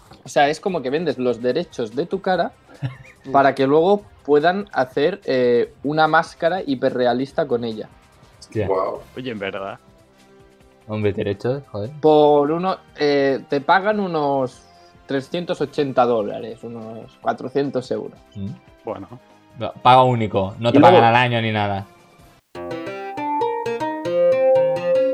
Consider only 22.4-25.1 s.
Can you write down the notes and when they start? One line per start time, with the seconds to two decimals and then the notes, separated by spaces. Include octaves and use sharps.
22.55 F2
22.71 E3
22.86 G3
23.17 D4
23.41 A#4
23.66 A#3
23.80 D#4
24.05 F3
24.32 C4
24.55 D#3
24.76 F3
24.95 C#4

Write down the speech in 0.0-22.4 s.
O sea, es como que vendes los derechos de tu cara para que luego puedan hacer eh, una máscara hiperrealista con ella. Wow. Oye, en verdad. Hombre, derechos, joder. Por uno, eh, te pagan unos 380 dólares, unos 400 euros. Mm. Bueno. Paga único, no te pagan al año ni nada.